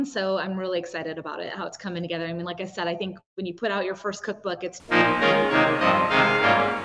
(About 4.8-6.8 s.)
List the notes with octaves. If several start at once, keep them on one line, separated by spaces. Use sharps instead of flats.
A#2 F3 A#3 D#4
D#3 G#3 C#4 F4 A#4
C3 D#3 A#3 D#4 C#5
G2 F3 C4 D#5
C3 D#3 G#3 D#4 F5
G#2 G3 A#3 C#4 F4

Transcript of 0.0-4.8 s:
So I'm really excited about it, how it's coming together. I mean, like I said, I think when you put out your first cookbook, it's